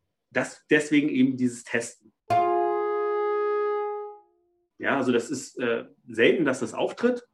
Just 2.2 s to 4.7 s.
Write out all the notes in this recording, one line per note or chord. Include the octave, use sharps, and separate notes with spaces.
F4 G#4